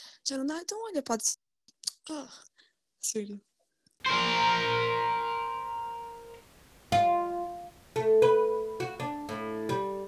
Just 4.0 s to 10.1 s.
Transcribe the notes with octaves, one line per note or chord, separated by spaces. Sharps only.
A#4 C5
F4
A3
B4
F#4
D4
A2
G3